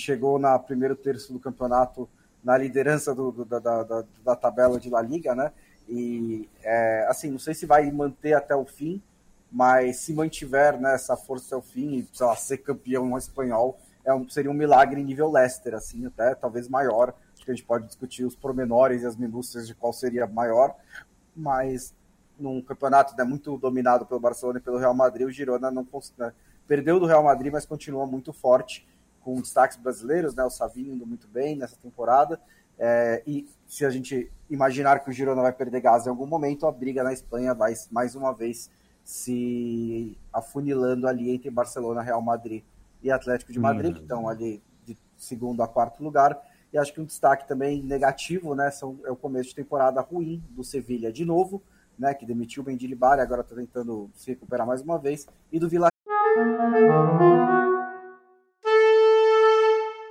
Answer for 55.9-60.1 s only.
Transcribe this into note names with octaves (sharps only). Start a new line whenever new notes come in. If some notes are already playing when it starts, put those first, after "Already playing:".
G#4
A4
A#3
A#3
A4
D#3
E3
F4
B3
F#4
A4